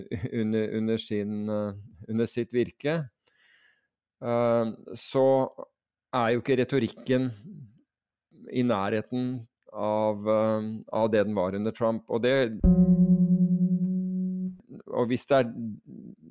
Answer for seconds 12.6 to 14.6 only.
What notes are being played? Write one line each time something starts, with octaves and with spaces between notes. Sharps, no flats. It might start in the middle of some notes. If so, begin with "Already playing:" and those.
F3 F#3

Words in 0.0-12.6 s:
under, under, sin, eh, under sitt virke, så er jo ikke retorikken i nærheten av, eh, av det den var under Trump. Og, det,